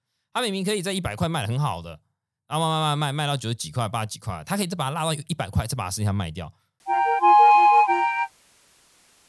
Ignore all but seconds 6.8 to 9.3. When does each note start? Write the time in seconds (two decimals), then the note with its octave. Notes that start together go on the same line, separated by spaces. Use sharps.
6.87 F4 G5 A#5
7.05 A#4
7.21 F4 G#5 C6
7.38 A#4
7.54 F4
7.70 A#4
7.83 C6
7.87 F4 G5 A#5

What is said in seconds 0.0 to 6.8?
他明明可以在一百块卖的很好的，然后慢慢卖卖卖到九十几块、八十几块，他可以再把它拉到一百块，再把它剩下卖掉，